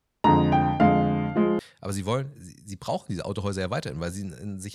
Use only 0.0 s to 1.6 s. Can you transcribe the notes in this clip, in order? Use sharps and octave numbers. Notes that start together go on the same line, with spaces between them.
F2 D3 G#3 A#5
G5
F2 D3 G#3 F5
F3 G#3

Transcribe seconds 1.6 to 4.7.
Aber sie wollen, sie, sie brauchen diese Autohäuser ja weiterhin, weil sie in, in, sich